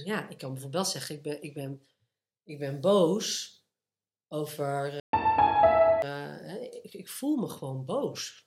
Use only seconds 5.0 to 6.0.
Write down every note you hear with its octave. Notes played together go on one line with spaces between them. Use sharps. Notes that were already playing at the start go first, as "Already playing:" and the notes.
A5
G#5
E5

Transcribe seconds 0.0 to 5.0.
Ja, ik kan bijvoorbeeld wel zeggen, ik ben, ik ben, ik ben boos over...